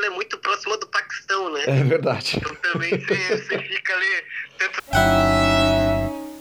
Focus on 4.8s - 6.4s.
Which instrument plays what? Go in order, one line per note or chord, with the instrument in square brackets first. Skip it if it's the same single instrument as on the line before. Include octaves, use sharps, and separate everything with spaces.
[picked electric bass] G1 F#3 [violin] C#4 D#4 [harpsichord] E4 F#5 G5 [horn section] E5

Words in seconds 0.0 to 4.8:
ela é muito próxima do Paquistão, né? É verdade. Então também você fica ali tanto